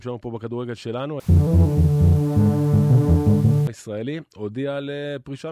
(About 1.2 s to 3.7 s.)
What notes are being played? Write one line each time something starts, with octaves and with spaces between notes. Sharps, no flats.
F2 D3
E3
F2
D3
E2
D3
F2
G#2
G#2
B2
E2
G#2
A2 D3